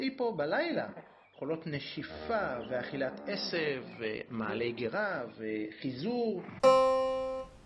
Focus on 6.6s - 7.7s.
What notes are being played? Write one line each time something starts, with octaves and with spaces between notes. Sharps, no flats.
C4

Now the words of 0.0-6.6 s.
איפו בלילה, יכולות נשיפה ואכילת עשב ומעלי גרה וחיזור,